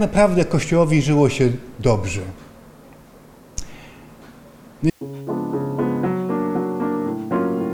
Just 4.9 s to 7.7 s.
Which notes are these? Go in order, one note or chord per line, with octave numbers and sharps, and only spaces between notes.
C#3
F3 G#3 B3 D4
C#3
F3 G#3 B3 D4
F#3
A#3 D4
F#3
A#3 D4
A2
F#3 A#3 C#4 F4
A2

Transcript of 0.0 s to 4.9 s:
naprawdę Kościołowi żyło się dobrze. No